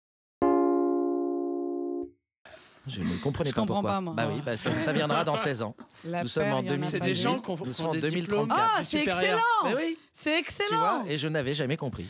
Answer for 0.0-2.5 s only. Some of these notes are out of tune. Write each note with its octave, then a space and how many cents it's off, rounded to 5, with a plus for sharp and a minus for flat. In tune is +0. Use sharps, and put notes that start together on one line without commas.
C#4 +35 F4 +0 G#4 -30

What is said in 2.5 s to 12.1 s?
Je ne comprenais Je pas comprends pourquoi. pas, moi. Bah oui, bah, ça, ça viendra dans 16 ans. La Nous sommes en il y en a 2000. C'est des gens qui ont, Nous sommes en des 2034. diplômes Ah, c'est excellent Mais oui, C'est tu excellent vois, et je n'avais jamais compris.